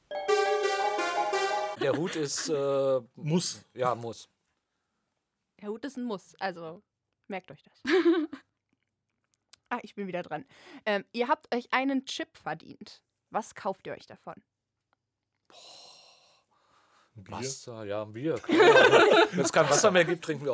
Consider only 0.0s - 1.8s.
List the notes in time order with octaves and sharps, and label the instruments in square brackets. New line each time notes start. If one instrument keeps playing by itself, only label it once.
[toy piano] D5 G5
[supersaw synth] G4 [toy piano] G#4
[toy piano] D5 G5
[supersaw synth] G4 [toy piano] C5
[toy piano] D#5 G#5 C6
[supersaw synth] F4 [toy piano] C5
[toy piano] D#5 G#5 C6
[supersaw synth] G4 [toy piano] C5
[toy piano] D#5 G#5 C6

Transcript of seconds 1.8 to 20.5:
der Hut ist, äh, Muss. ja, muss. Der Hut ist ein Muss, also merkt euch das. ah, ich bin wieder dran. Ähm, ihr habt euch einen Chip verdient. Was kauft ihr euch davon? Ein Bier. Wasser, ja, ein Bier. Wenn es kein Wasser mehr gibt, trinken wir